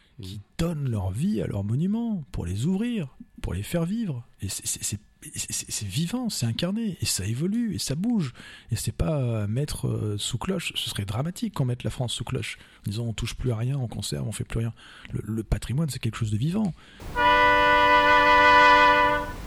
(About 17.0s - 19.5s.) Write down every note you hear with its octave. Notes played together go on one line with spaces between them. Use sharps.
D4 B4